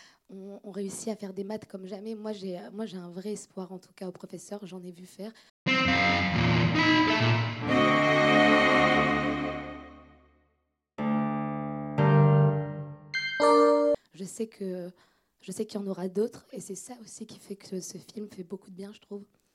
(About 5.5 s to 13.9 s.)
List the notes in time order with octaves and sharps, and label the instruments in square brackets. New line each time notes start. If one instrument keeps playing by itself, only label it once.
[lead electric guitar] C4
F#2 F5
E2 A#2
D#4 B5
A4 E5
A#2
[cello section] D2 D3 C4 F#4 D#5
[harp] D2
[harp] G2 A#4 G6 [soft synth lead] D3
[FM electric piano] G6 C7
D4 A#4 D5